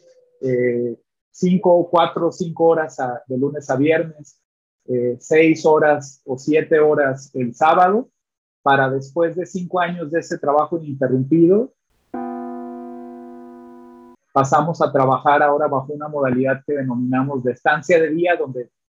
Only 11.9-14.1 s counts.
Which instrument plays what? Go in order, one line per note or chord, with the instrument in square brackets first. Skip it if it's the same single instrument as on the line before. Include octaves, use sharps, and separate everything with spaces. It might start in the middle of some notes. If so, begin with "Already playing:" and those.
[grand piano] B3 F4 G5